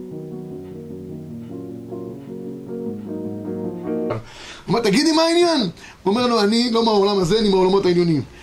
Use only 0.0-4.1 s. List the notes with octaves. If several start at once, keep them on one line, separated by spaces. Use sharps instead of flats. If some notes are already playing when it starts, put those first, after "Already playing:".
Already playing: F#3 B3 F#4
D#3
F#3 B3 F#4
F#2
D#3 A#3
F#2
D#3 A#3
A#2
F#3 A#3 C#4 F4
A#2
F#3 A#3 C#4 F4
C#3
F#3 A#3
C#3
F#3 A#3
G#2
F#3 A#3 D#4
G#2
F#3 A#3 D#4
F3
A#3 D#4 F#4